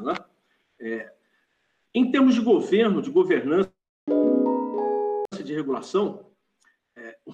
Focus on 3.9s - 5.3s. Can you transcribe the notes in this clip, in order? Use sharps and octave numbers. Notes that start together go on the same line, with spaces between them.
D4 F#4 G#4 B4 D#5
A#3 C4
A#5 B5
G#4 B4 G#5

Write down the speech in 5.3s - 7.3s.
de regulação, é,